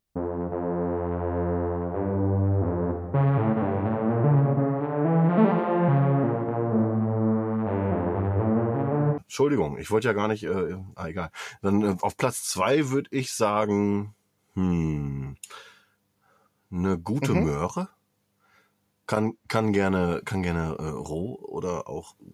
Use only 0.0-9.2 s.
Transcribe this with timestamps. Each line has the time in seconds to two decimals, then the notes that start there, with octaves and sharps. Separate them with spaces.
0.15 F2
0.51 F2
1.94 G2
2.62 E2
2.66 F2
3.14 C#3
3.37 A2
3.56 A2
3.62 G2
3.85 A2
4.09 A#2
4.24 D3
4.33 C#3
4.57 C#3
4.80 D3
5.05 E3
5.29 F3
5.37 A3
5.45 G3
5.52 F3
5.88 C#3
6.23 A#2
6.48 A#2
6.72 A2
7.66 G2
7.91 F2
8.15 G2
8.39 A2
8.56 A#2
8.74 C#3
8.92 D3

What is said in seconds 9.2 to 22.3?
Entschuldigung, ich wollte ja gar nicht, äh, ah, egal. Dann äh, auf Platz zwei würde ich sagen, hm, eine gute Mhm. Möhre. Kann, kann gerne, kann gerne äh, roh oder auch,